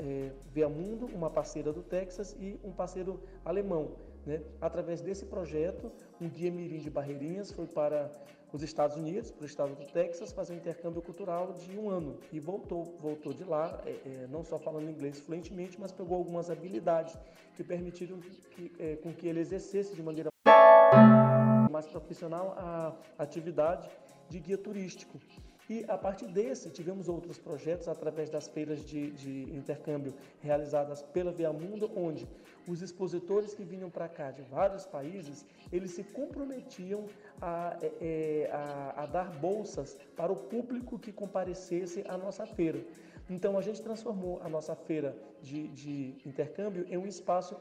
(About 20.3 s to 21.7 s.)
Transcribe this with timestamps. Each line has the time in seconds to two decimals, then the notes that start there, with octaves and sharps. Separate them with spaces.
20.46 C#4 B4 C#5 D5 E5 A5
20.92 C3 A3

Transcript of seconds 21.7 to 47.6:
mais profissional a atividade de guia turístico. E a partir desse, tivemos outros projetos através das feiras de, de intercâmbio realizadas pela Via Mundo, onde os expositores que vinham para cá de vários países, eles se comprometiam a, é, é, a, a dar bolsas para o público que comparecesse à nossa feira. Então a gente transformou a nossa feira de, de intercâmbio em um espaço,